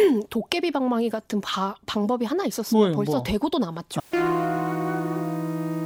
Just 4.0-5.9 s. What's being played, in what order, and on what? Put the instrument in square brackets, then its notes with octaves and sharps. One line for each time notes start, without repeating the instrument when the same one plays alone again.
[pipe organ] E3 D#4 [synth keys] F4 [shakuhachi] F#4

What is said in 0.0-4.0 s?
도깨비 방망이 같은 바, 방법이 하나 있었으면 벌써 뭐. 되고도 남았죠.